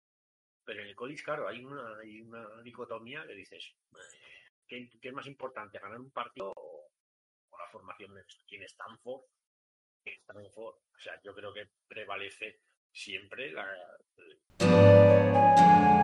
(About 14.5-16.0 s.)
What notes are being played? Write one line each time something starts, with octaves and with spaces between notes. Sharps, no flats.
G#2 F3 B3 D4 G#4 D5
C#5
G#5
F2 D3 G#3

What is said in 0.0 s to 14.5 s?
Pero en el college, claro, hay una, hay una dicotomía que dices, ¿qué, es más importante, ganar un partido o, la formación de? ¿Quién Stanford? Stanford. O sea, yo creo que prevalece siempre el